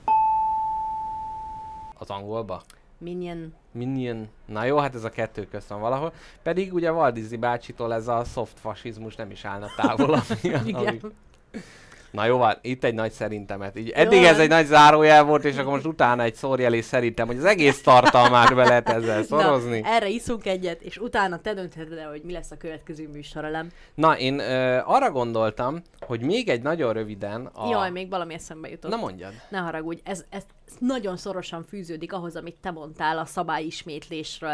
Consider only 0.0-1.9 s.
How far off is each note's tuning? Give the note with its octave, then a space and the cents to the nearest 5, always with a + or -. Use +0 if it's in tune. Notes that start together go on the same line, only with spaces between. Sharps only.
A5 -5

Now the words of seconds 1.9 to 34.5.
Az angolba? Minion. Minion. Na jó, hát ez a kettő közt van valahol. Pedig ugye Walt Disney bácsitól ez a soft fasizmus nem is állna távol. Ami, ami... Na jó, van, itt egy nagy szerintemet. Így eddig Jó. ez egy nagy zárójel volt, és akkor most utána egy szórjel, és szerintem, hogy az egész tartalmát be lehet ezzel szorozni. Na, erre iszunk egyet, és utána te döntheted el, hogy mi lesz a következő műsorelem. Na, én ö, arra gondoltam, hogy még egy nagyon röviden a... Jaj, még valami eszembe jutott. Na mondjad. Ne haragudj, ez, ez nagyon szorosan fűződik ahhoz, amit te mondtál a szabályismétlésről.